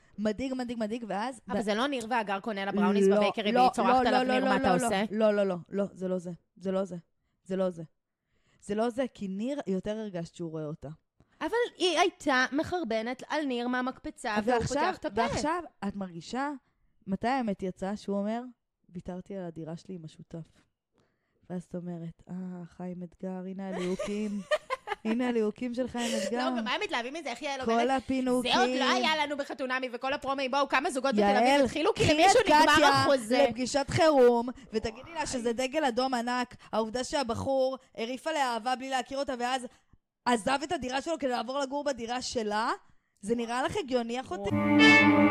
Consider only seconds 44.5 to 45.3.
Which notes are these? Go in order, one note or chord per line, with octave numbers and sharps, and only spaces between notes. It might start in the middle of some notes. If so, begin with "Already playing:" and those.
Already playing: G#2 G#3 D4
A4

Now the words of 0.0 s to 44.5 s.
מדאיג, מדאיג, מדאיג, ואז... אבל זה לא ניר והגר קונה לה בראוניס לא, בבייקרי לא, והיא צורחת לא, עליו, לא, ניר, לא, מה לא, אתה לא, עושה? לא, לא, לא, לא, זה לא זה. זה לא זה. זה לא זה. זה לא זה, כי ניר יותר הרגשת שהוא רואה אותה. אבל היא הייתה מחרבנת על ניר מהמקפצה, והוא ועכשיו, פותח את הפה. ועכשיו, את מרגישה, מתי האמת יצאה שהוא אומר, ויתרתי על הדירה שלי עם השותף. ואז את אומרת, אה, חיים אתגר, הנה הליהוקים. הנה הליהוקים של חיים אתגר. לא, ומה הם מתלהבים מזה? איך יעל כל אומרת? הפינוקים. זה עוד לא היה לנו בחתונמי, וכל הפרומואים, בואו, כמה זוגות בתל יעל, אביב התחילו, כי למישהו נגמר קטיה החוזה. לפגישת חירום, ותגידי לה שזה דגל אדום ענק, העובדה שהבחור הרעיף עליה אהבה בלי להכיר אותה, ואז עזב את הדירה שלו כדי לעבור לגור בדירה שלה, זה נראה לך הגיוני, אחותי?